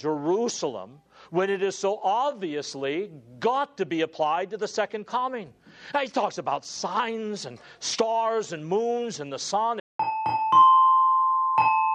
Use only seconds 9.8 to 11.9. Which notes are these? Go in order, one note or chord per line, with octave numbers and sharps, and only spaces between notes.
A5
A5
C6
A5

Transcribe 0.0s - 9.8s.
Jerusalem when it is so obviously got to be applied to the second coming? Now, he talks about signs and stars and moons and the sun.